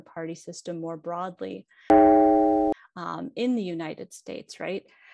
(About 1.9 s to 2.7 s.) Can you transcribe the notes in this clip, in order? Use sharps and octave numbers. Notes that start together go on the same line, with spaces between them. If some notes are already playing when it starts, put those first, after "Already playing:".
Already playing: D#4 G#4 C#5 E5 G5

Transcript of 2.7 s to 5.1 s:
um, in the United States, right?